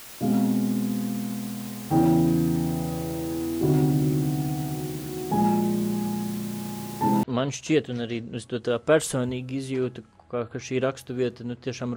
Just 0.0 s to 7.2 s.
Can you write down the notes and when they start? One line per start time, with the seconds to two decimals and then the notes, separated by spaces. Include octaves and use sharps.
0.20 B2 G#3 C4 F5
1.91 E2 C#3 E3 G5
3.61 D2 C3 D#3 F#3
5.30 A#2 F3 G#3 G#5
7.01 C3 E3 G#3 C4 A5